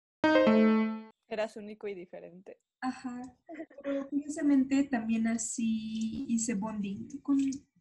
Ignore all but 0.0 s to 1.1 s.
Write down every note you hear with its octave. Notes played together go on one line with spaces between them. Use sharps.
D#4
C5
A3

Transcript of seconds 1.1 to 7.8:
Eras único y diferente. Ajá. Pero curiosamente también así hice bonding con,